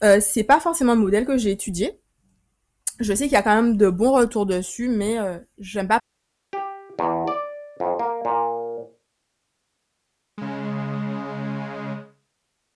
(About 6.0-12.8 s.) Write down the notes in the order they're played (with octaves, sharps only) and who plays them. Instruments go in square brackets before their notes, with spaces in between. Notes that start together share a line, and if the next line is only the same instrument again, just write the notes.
[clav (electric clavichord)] G4
E2
D5
F2
A#3
A#2
[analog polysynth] C#3 G#3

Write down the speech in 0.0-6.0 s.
Euh, c'est pas forcément un modèle que j'ai étudié. Je sais qu'il y a quand même de bons retours dessus, mais euh, j'aime pas